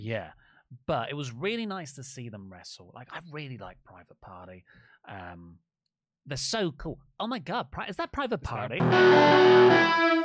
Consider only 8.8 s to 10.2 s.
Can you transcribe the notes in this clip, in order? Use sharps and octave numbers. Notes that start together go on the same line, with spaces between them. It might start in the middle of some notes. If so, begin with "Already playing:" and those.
Already playing: E2 B2
F#4
D4
F#4
E4